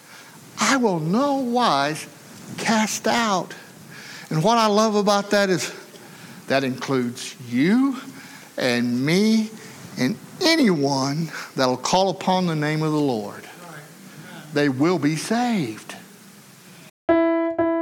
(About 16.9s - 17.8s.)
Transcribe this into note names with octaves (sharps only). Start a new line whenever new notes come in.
E4
E4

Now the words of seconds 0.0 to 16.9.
I will no wise cast out. And what I love about that is that includes you and me and anyone that will call upon the name of the Lord. They will be saved.